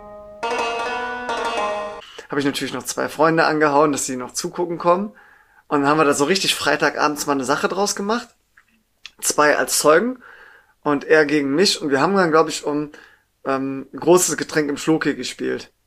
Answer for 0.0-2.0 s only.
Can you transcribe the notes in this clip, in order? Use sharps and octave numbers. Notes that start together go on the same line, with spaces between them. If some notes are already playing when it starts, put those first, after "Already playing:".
Already playing: G#3
A#3
B3
A#3
A#3
B3
A#3
A3
A#3
G#3